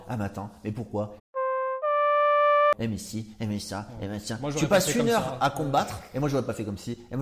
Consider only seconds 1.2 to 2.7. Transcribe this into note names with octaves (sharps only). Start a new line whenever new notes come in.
C5
D5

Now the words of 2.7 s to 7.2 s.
Eh mais si, eh mais ça, eh mais tiens. tu passes une heure à combattre, et moi je pas fait comme si, et moi